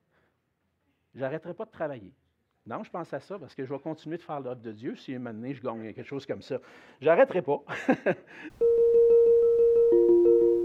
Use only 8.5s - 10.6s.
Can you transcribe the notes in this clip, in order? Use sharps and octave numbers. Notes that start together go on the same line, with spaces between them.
A#4
A#4
A#4
A#4
A#4
A#4
A#4
A#4
F4
F4
A#4
F4